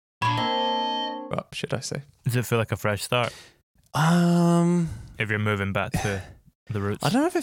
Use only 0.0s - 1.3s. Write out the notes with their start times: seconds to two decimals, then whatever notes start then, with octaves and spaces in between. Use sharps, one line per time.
0.22 A#2 D4 C#5 B5
0.37 A#3 C4 D#5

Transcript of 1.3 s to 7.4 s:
up, should I say? Does it feel like a fresh start Um, if you're moving back to the roots? I don't know if it